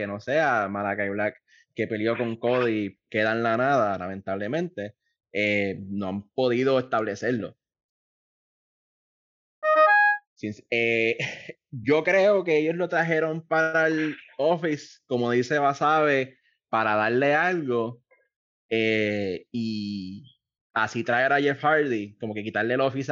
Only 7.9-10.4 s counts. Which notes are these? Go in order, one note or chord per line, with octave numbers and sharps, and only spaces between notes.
D#5
D#5
G#5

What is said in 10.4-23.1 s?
Eh, yo creo que ellos lo trajeron para el Office, como dice Basabe, para darle algo. y así traer a Jeff Hardy, como que quitarle el office